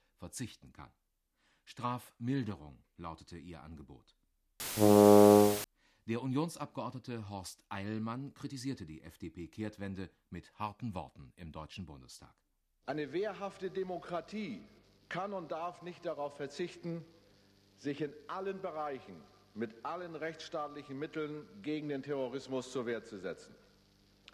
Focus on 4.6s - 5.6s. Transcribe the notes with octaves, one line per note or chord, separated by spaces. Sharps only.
G#2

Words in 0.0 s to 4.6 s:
verzichten kann. Strafmilderung lautete ihr Angebot.